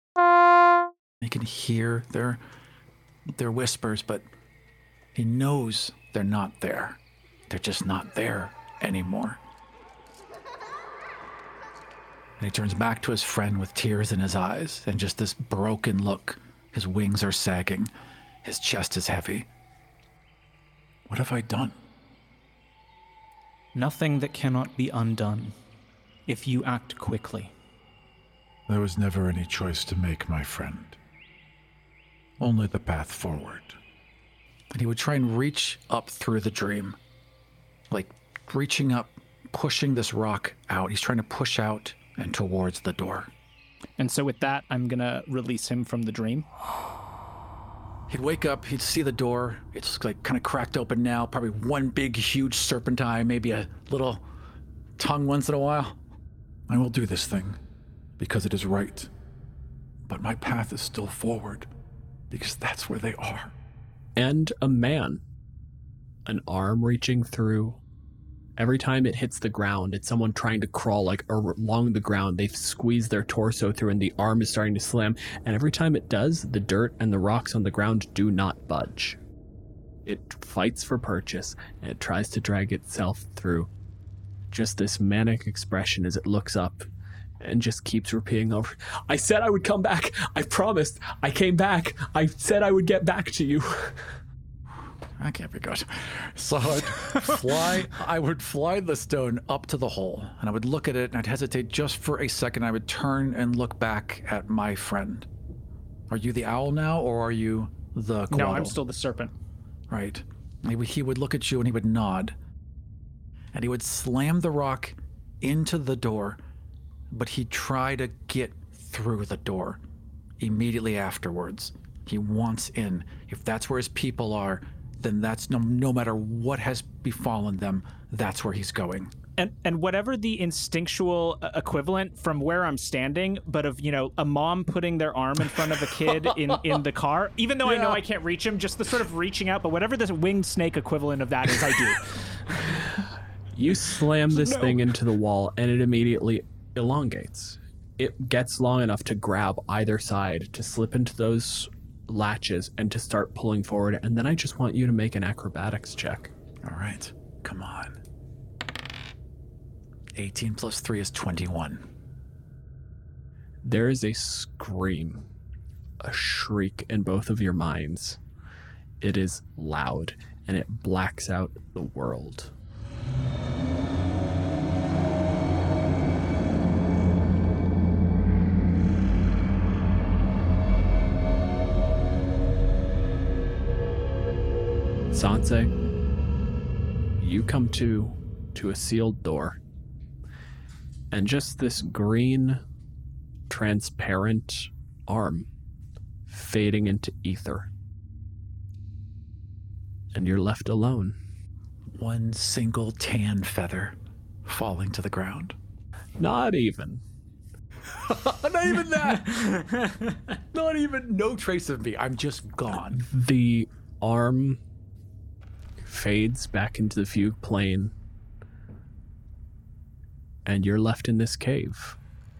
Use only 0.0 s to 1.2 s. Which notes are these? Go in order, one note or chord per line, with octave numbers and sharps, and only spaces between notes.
F4